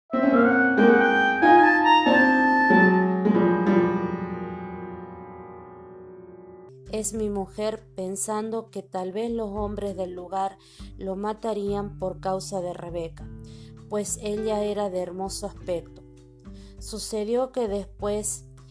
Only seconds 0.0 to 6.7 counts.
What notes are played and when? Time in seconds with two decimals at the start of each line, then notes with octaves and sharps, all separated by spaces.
0.12 C4 E5
0.23 C#4
0.32 A#3 C4 F5
0.46 F#5
0.77 G#3 A#3 G5
0.89 F#5
1.01 G5
1.42 D#4 F4 G#5
1.57 G#5
1.63 A5
1.84 A#5
2.06 C4 D4 A5
2.70 F#3 G#3
3.25 G#3
3.34 F3 G3
3.66 F3 G3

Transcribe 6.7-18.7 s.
es mi mujer, pensando que tal vez los hombres del lugar lo matarían por causa de Rebeca pues ella era de hermoso aspecto. Sucedió que después